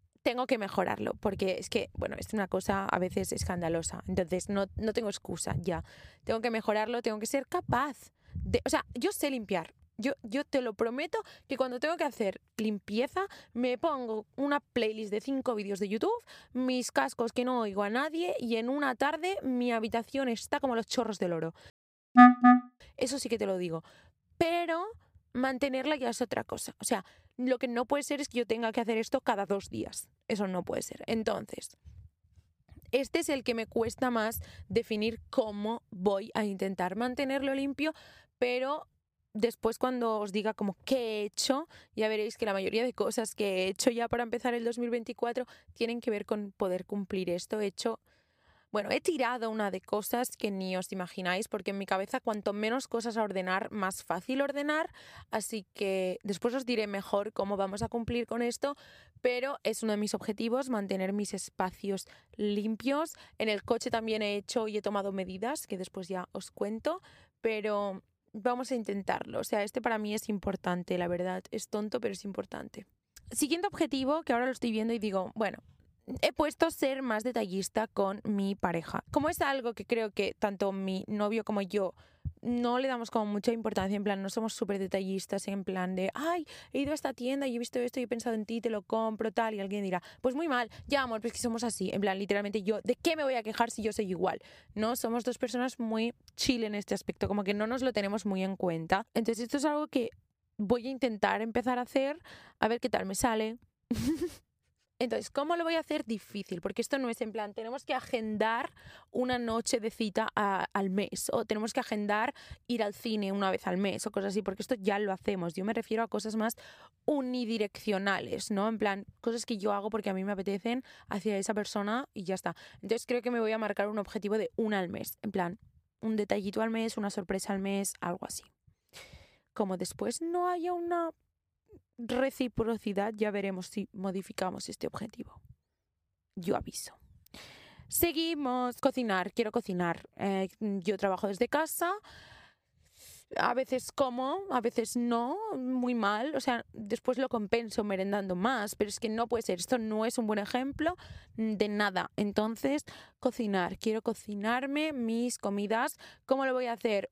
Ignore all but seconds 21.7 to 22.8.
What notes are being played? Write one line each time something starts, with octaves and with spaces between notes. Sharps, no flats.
B3
B3